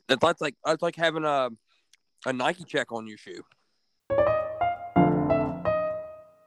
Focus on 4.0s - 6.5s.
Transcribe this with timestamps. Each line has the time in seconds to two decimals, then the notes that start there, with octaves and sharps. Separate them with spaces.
4.10 C#5
4.18 D5
4.27 D#5
4.61 F5
4.96 F1 F2 D3 F5
5.30 E5
5.65 D#5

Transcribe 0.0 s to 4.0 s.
It's like that's like having a a Nike check on your shoe.